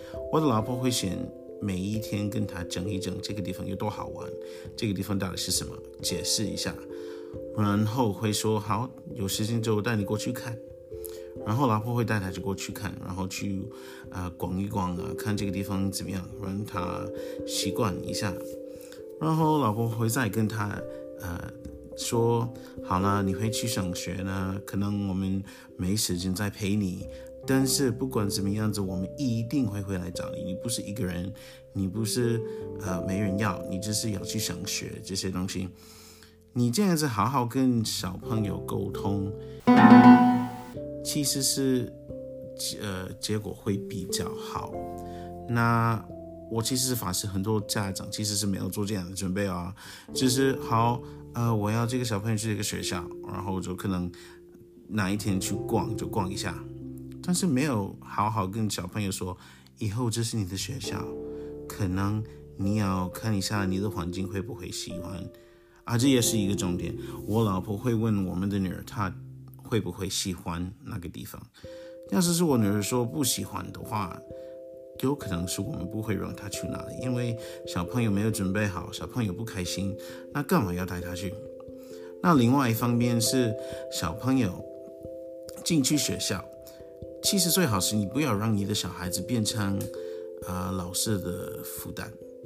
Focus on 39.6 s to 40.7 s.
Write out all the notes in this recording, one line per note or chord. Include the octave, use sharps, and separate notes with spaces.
B3
A#2 F#3 A3 C4
B3
B3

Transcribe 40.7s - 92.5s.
其实是呃结果会比较好。那我其实发现很多家长其实是没有做这样的准备啊，就是好。呃，我要这个小朋友去这个学校，然后就可能哪一天去逛就逛一下，但是没有好好跟小朋友说，以后这是你的学校，可能你要看一下你的环境会不会喜欢啊，这也是一个重点。我老婆会问我们的女儿，她会不会喜欢那个地方？要是是我女儿说不喜欢的话。有可能是我们不会让他去那里，因为小朋友没有准备好，小朋友不开心，那干嘛要带他去？那另外一方面是小朋友进去学校，其实最好是你不要让你的小孩子变成啊老师的负担，